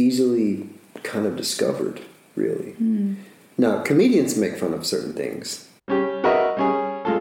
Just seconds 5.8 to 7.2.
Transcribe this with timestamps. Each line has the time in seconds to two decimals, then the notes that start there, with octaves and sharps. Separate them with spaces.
5.88 G3 C#4 G4
6.24 F#4 A#4 B4 D#5 E5
6.57 G3 C#4 G#4
7.05 G#3 F4 A4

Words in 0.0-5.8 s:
easily kind of discovered, really. Hmm. Now, comedians make fun of certain things,